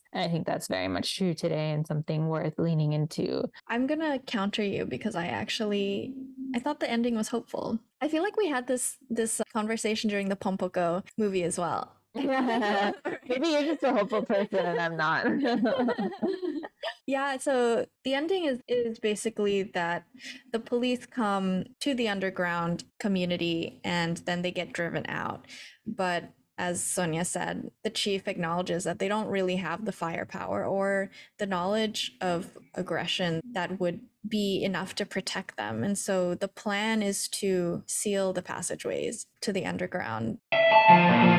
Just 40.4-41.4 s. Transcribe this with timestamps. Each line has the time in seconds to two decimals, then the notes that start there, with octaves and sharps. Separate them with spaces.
40.53 E5
40.71 A5
40.90 F3
41.09 A#2
41.22 F3